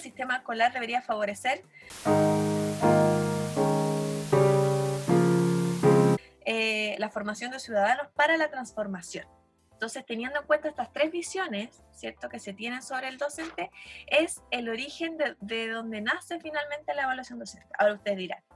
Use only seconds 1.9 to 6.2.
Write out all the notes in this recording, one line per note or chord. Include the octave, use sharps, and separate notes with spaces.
G#2 D#3 G#3 D#4
G#2 D#3 A#3 F4
D#3 G#3 C#4
C#3 G3 C#4 G4
C#3 F3 A#3 F4
C#3 F3 G#3 C4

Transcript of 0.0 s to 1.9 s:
sistema escolar debería favorecer